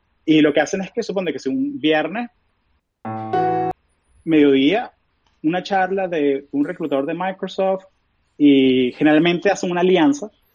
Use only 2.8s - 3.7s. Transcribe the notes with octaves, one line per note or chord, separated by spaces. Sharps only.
A2
E3 F#4